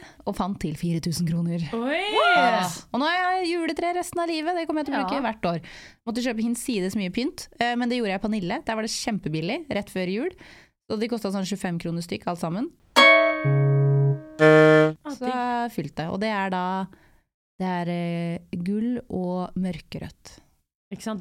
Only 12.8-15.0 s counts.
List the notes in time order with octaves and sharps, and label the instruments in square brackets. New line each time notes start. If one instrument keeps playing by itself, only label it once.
[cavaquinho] D#4 C#5 C#6 [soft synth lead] E5
[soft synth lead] C#3
[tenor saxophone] D#3 [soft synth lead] A6